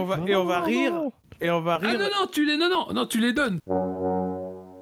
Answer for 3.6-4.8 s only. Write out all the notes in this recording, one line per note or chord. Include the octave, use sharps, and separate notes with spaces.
F#2
F#2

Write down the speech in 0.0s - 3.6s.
va, Non, et on va non, rire. non. Et on va Ah rire. non, non, tu les, non, non, non, tu les donnes,